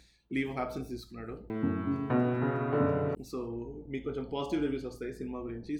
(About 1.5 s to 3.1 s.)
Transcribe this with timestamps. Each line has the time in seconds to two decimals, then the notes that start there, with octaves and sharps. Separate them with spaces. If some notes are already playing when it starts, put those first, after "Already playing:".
Already playing: A2
1.63 F#2
1.86 C#3
2.10 B2 B3
2.33 B3
2.42 C#3
2.57 B3
2.73 D3
2.80 F#2